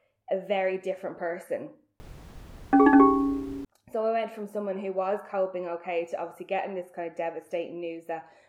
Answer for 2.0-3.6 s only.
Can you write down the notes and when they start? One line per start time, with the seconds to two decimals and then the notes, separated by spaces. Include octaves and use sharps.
2.73 C#4
2.80 G#4
2.86 D#4
2.93 C#4
3.00 G4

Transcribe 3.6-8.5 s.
So I went from someone who was coping okay to obviously getting this kind of devastating news that